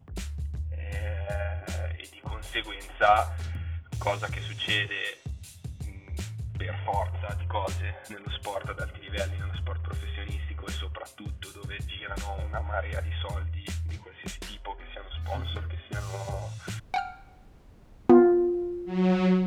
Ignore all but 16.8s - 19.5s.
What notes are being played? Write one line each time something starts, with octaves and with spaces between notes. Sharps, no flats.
F#5 G5 F6
B3 F4
F#3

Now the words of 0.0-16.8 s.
eh, e di conseguenza cosa che succede per forza di cose nello sport ad alti livelli, nello sport professionistico e soprattutto dove girano una marea di soldi di qualsiasi tipo, che siano sponsor, che siano